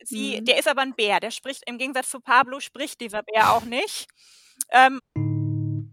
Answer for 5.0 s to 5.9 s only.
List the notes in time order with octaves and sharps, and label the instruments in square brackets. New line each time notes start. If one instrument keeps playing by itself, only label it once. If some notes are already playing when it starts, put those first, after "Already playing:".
[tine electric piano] A2 D3 D#4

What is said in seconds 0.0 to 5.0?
sie, Mhm. der ist aber ein Bär, der spricht, im Gegensatz zu Pablo spricht dieser Bär auch nicht. Ähm,